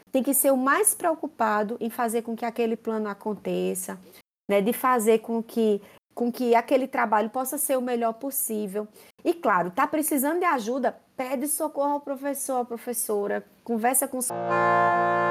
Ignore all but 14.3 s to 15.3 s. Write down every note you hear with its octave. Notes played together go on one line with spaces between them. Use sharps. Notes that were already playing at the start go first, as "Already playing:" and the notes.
Already playing: A#2 F3
F4
A#2 F3